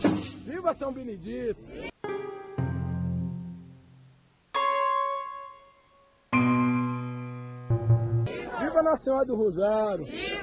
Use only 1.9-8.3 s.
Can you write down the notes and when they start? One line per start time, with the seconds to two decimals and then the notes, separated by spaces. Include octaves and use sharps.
2.04 G4 G#4
2.58 F2 C3
4.54 C#5 C6
6.33 B2 C6 D7
7.70 A#2
7.90 A#2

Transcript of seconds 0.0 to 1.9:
Viva São Benedito!